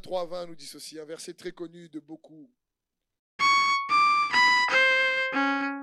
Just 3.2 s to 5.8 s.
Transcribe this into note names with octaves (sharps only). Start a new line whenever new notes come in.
C#6
D6
B5
C5
C#4